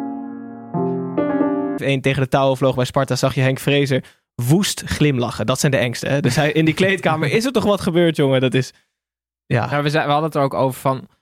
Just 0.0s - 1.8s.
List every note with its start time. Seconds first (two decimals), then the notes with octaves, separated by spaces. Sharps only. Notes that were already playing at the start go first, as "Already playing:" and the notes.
Already playing: A#2 C#4
0.74 C3 F3
1.18 D4
1.29 C#4
1.40 D4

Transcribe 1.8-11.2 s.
tegen de touwen vloog bij Sparta. Zag je Henk Vrezer woest glimlachen. Dat zijn de engste. Hè? Dus hij, in die kleedkamer is er toch wat gebeurd jongen. Dat is... Ja. nou, we, we hadden het er ook over van...